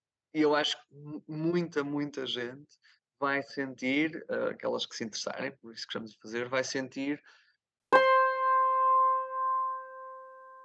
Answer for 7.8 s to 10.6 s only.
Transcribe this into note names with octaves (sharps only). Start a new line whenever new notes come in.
C5 C6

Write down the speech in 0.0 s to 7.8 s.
e eu acho que muita, muita gente vai sentir, uh, aquelas que se interessarem, por isso que estamos a fazer, vai sentir